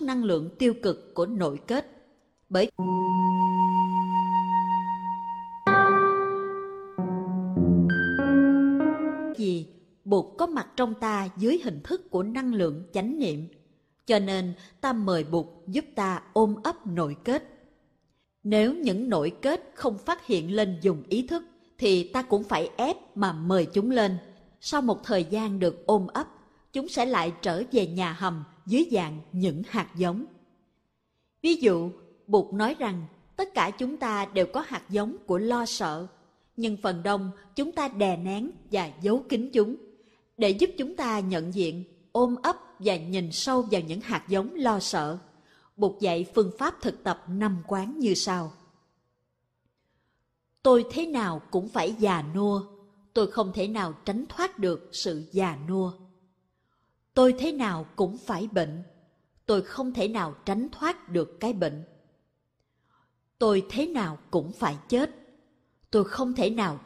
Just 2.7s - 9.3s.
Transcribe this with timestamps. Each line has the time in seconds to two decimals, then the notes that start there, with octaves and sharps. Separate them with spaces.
2.79 F#3 A#5
5.67 G4
6.98 F#3
7.56 F2
7.90 G6
8.19 C#4
8.80 D#4